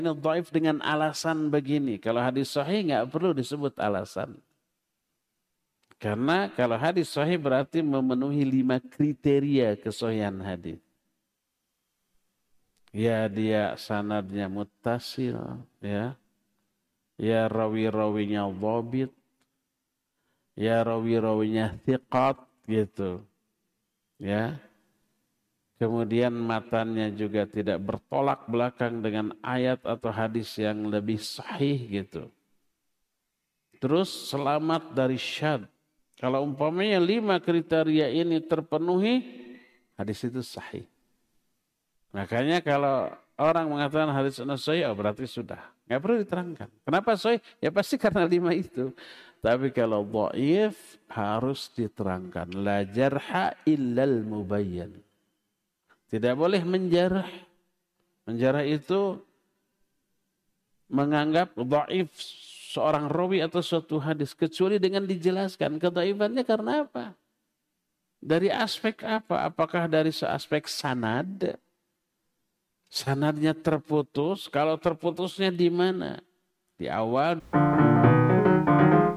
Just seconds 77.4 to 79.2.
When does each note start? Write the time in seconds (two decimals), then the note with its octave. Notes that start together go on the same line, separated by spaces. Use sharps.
77.53 D3 F3
77.73 D#3
77.78 A#2 D3
77.96 F3
78.03 B2 D#3
78.29 F#3
78.37 G#3
78.45 D#3 F#3
78.67 D3 F3
78.79 D#3 F#3
78.91 F3 G#3